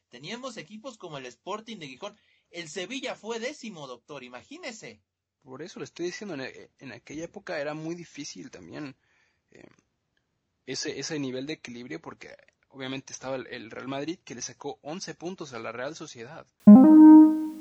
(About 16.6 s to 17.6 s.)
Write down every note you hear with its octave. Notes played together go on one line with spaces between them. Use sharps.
G#3
C4
D#4